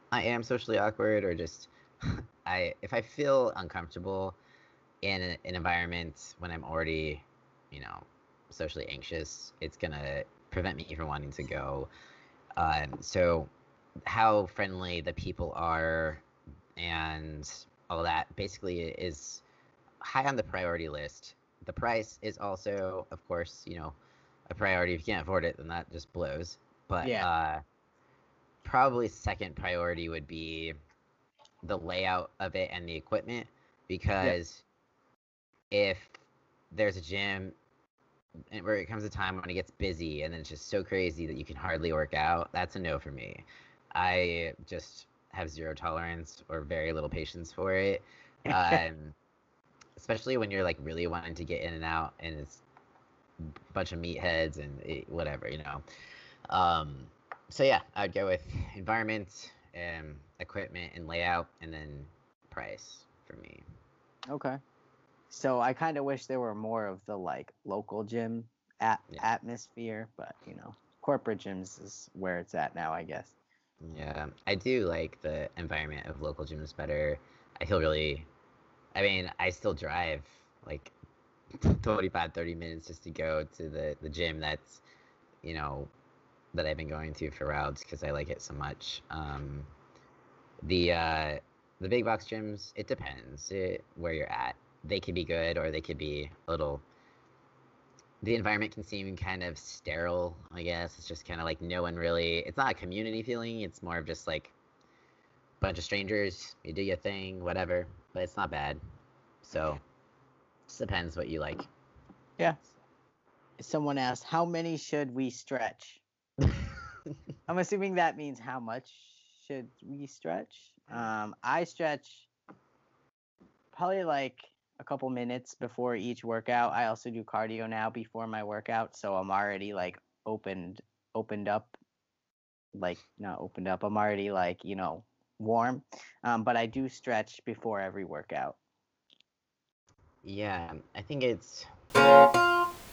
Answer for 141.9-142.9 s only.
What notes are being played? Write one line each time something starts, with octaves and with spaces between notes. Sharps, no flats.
C#3 F3 A#3 C#4 F4
F4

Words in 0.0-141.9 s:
I am socially awkward or just I if I feel uncomfortable in an, environment when I'm already, you know, socially anxious, it's gonna prevent me from wanting to go. Um, so how friendly the people are and all that basically is high on the priority list. The price is also, of course, you know, a priority. If you can't afford it, then that just blows. But Yeah. uh, probably second priority would be the layout of it and the equipment because if there's a gym and where it comes a time when it gets busy and then it's just so crazy that you can hardly work out, that's a no for me. I just have zero tolerance or very little patience for it. Um, especially when you're like really wanting to get in and out and it's a bunch of meatheads and it, whatever, you know. Um, so yeah, I'd go with environment, um, equipment, and layout, and then price for me. Okay. So I kind of wish there were more of the like local gym at- Yeah. atmosphere, but you know, corporate gyms is where it's at now, I guess. Yeah, I do like the environment of local gyms better. I feel really, I mean, I still drive like 25, 30 minutes just to go to the, the gym that's, you know, that I've been going to for routes because I like it so much. Um, the uh, the big box gyms, it depends it, where you're at. They could be good or they could be a little. The environment can seem kind of sterile, I guess. It's just kind of like no one really. It's not a community feeling. It's more of just like a bunch of strangers. You do your thing, whatever. But it's not bad. So, just depends what you like. Yeah. Someone asked, "How many should we stretch?" I'm assuming that means how much should we stretch? Um, I stretch probably like a couple minutes before each workout. I also do cardio now before my workout, so I'm already like opened opened up like not opened up. I'm already like, you know, warm. Um, but I do stretch before every workout. Yeah, I think it's